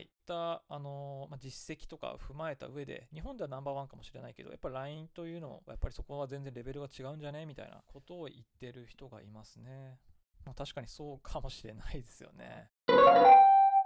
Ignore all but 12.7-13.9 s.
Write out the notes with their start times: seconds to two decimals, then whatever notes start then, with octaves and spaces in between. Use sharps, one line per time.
12.89 B4
12.98 C#5
13.07 F5
13.16 B4
13.25 G5